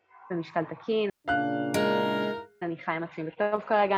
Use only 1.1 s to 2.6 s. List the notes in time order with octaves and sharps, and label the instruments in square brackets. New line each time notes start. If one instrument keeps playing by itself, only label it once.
[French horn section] A#2 C#3 D4 [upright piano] F5 F#6
[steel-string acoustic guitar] G#3 [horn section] D#4 E4 A#4